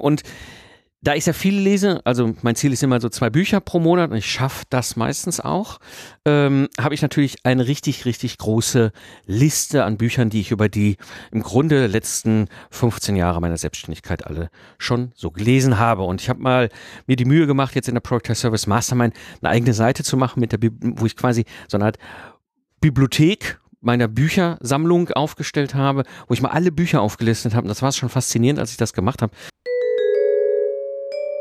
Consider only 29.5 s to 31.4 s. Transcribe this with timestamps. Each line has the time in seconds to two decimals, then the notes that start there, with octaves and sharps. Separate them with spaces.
29.66 B4
29.81 A4
29.98 G#4
30.15 C#5
31.12 D5